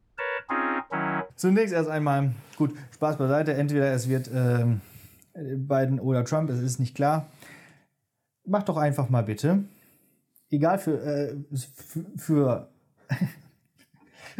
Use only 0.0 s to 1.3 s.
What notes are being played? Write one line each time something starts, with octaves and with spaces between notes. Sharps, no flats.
A#4 B4 C#5 A5
C4 C#4 D#4 F4 G#4
D#3 F#3 C#4 E4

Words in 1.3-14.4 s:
Zunächst erst einmal, gut, Spaß beiseite. Entweder es wird ähm, Biden oder Trump, es ist nicht klar. Mach doch einfach mal bitte. Egal für, äh, für, für